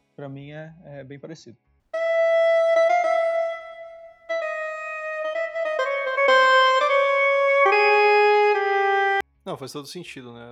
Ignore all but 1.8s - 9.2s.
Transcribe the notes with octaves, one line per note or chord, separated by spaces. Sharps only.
E5
E5
F5
E5
E5
D#5
D#5
E5
E5
D#5
C5
C#5
C5
C#5
C5
D5
C#5
G4
G#4
G4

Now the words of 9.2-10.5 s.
Não, faz todo sentido, né?